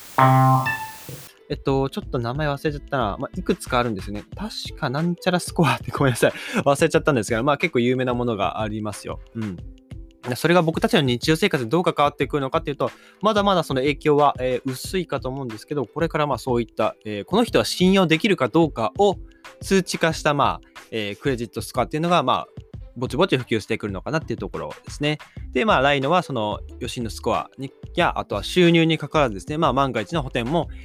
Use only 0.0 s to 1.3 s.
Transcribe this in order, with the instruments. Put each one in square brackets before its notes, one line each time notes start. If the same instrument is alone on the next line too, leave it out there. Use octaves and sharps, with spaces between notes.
[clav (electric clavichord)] C3
A5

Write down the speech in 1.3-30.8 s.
えっと、ちょっと名前忘れちゃったな。まあ、いくつかあるんですよね。確かなんちゃらスコアってごめんなさい。忘れちゃったんですけど、まあ結構有名なものがありますよ。うん。それが僕たちの日常生活でどう関わってくるのかっていうと、まだまだその影響は、えー、薄いかと思うんですけど、これからまあそういった、えー、この人は信用できるかどうかを数値化した、まあえー、クレジットスコアっていうのが、まあ、ぼちぼち普及してくるのかなっていうところですね。で、まあ、ライノはその余震のスコアにや、あとは収入に関わらずですね、まあ、万が一の補填も、